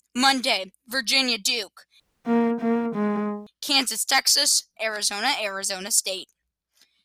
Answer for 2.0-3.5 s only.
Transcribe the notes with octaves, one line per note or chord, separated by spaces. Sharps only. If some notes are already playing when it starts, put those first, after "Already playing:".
A#3
A#3
G#3